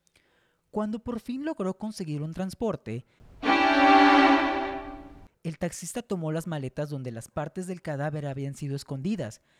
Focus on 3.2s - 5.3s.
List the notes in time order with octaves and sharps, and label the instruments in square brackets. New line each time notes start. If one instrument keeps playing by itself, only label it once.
[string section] C#4 D4 E4 G4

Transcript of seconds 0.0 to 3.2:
Cuando por fin logró conseguir un transporte,